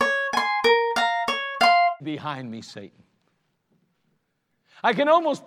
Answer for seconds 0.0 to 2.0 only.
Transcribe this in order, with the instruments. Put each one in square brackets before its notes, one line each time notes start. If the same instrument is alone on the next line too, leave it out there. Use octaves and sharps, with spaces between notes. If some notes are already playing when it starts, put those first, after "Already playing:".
[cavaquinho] C#5
G#5 C6
A#4
F5 A#5
C#5
F5 C6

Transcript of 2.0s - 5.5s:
behind me, Satan. I can almost